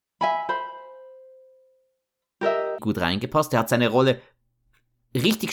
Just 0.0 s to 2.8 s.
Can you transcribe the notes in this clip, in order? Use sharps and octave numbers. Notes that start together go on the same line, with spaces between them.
E5 G#5 B5
C5 B5
G4 A#4 D#5 E5